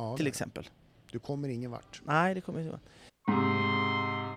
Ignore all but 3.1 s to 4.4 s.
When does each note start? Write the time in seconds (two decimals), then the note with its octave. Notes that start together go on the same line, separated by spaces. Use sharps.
3.28 G#2 C3 C6